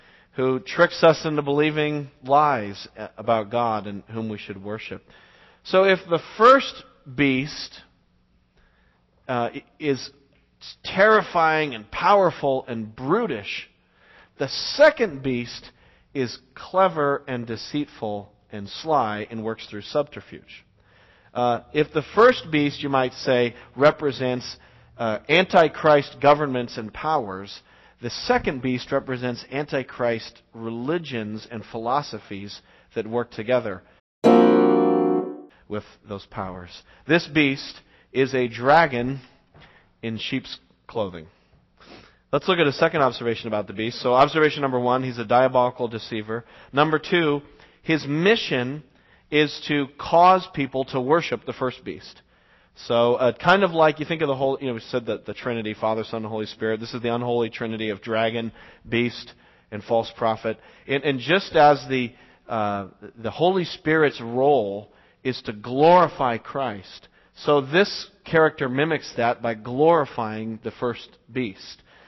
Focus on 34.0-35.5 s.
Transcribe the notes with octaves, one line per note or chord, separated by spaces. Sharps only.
F3 G3 A#3 C4 D4 F#4